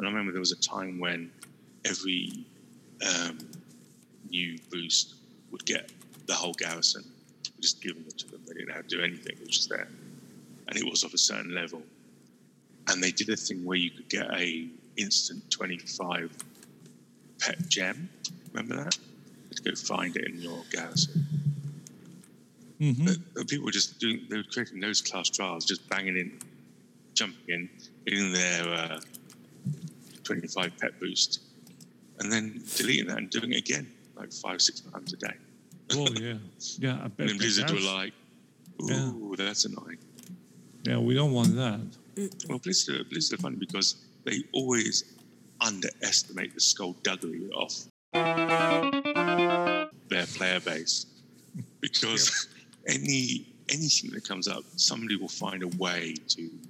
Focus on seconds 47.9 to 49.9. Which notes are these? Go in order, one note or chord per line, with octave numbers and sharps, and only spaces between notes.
E3 F4
E4
E4
E3 E4
D#4
D4
C#4
C#4
D4
F3 D4
D#4
F4
E4
D#4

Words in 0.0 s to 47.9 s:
And I remember there was a time when every um, new boost would get the whole garrison. We just given it to them. They didn't have to do anything. It was just there. And it was of a certain level. And they did a thing where you could get a instant 25 pet gem. Remember that? You had to go find it in your garrison. Mm-hmm. But, people were just doing, they were creating those class trials, just banging in, jumping in, getting their uh, 25 pet boost, and then deleting that and doing it again, like five, six times a day. Oh yeah, yeah. I bet And then Blizzard were like, ooh, that's annoying. yeah, we don't want that. Well, Blizzard, Blizzard are funny because they always underestimate the skullduggery of